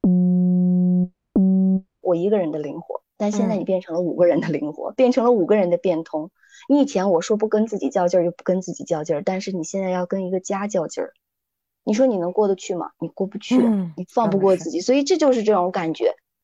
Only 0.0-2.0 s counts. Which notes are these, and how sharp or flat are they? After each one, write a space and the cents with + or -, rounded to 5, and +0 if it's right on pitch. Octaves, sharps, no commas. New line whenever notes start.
F#3 -45
F#3 +40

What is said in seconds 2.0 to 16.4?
我一个人的灵活，但现在你变成了五个人的灵活，变成了五个人的变通。你以前我说不跟自己较劲儿就不跟自己较劲儿，但是你现在要跟一个家较劲儿，你说你能过得去吗？你过不去，你放不过自己，所以这就是这种感觉。